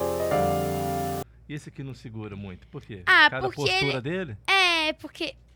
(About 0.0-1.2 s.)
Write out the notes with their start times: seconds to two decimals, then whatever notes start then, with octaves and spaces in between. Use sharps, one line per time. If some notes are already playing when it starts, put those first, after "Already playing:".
Already playing: F2 C3 F3 C4 G#4 C5 D5
0.20 D#5
0.31 F2 D3 G3 D5 F5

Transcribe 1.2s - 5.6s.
E esse aqui não segura muito? Por quê? Ah, Cada porque postura ele- dele, É, porque